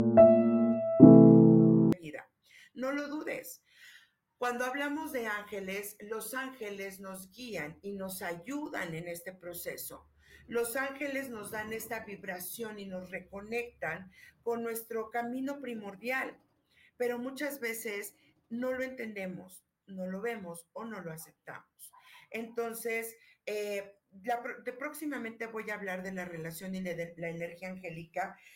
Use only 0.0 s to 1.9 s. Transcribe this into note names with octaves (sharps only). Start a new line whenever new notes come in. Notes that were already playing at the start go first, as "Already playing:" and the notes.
Already playing: A#2 A3
E5
C3 E3 A3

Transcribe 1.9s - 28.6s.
vida. No lo dudes. Cuando hablamos de ángeles, los ángeles nos guían y nos ayudan en este proceso. Los ángeles nos dan esta vibración y nos reconectan con nuestro camino primordial, pero muchas veces no lo entendemos, no lo vemos o no lo aceptamos. Entonces, eh, de próximamente voy a hablar de la relación y de la energía angélica,